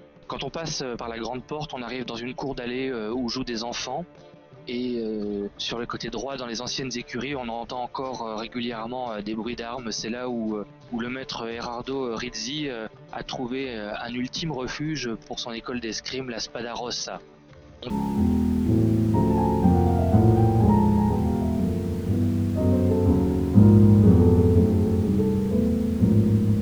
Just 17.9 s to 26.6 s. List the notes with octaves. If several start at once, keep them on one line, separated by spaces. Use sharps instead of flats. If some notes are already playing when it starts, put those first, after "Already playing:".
Already playing: C#2 C#3 F3 A5 A#5
G#5
E2 B2 G#3 G5
B1 A2 E3 A3 C4
D2 C#3 F3 A3 C4 A#5
A5
G#5
F2 C3 F3 A#3 G5
F#5
F5
E5
A#1 A2 F3 A#3 F#5
G5
D#2 D3 F3 G#3 G#5
A#5
A5
A5
G#5
E2 B2 G#3 B3 G5
F5
E5
F#2 D3 F3 A#3
G2 E3 G3 B3
F#2 D3 F#3 B3 D#5
C5
A4
D#2 C#3 F#3
A#1 G#2 F3 A#3
F2 D3 F#3 B3 G#4
A4
A4
F#2 D#3 F#3 A3 C4 G#4
A4
G#4
A4
C2 C3 D#3 G3 G#4
A4
A#4
E2 B2 F#3 A3 C4 B4
A1 G#2 F3 A#3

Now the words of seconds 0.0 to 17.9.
Quand on passe par la grande porte, on arrive dans une cour d'allée où jouent des enfants. Et sur le côté droit, dans les anciennes écuries, on entend encore régulièrement des bruits d'armes. C'est là où, où le maître Erardo Rizzi a trouvé un ultime refuge pour son école d'escrime, la Spada Rossa. On